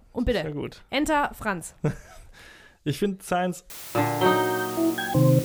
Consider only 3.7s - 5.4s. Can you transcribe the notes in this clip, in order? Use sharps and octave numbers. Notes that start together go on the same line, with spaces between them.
A#2 D3
F#3 D#4 G6
E4
G5 G#6
C3 D#3 C5